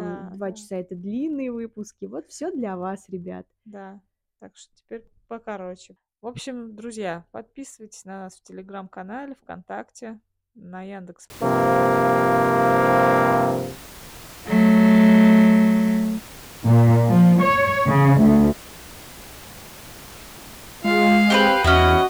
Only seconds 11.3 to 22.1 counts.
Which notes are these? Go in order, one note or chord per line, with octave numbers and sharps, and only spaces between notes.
G2 C3 F3 A#3
F#3 A3
A#2
F3
C#5
C#3
D2
G#3 F4 F5
C4 G4 A4 B4
E2 C#4 E4 F#4 D#5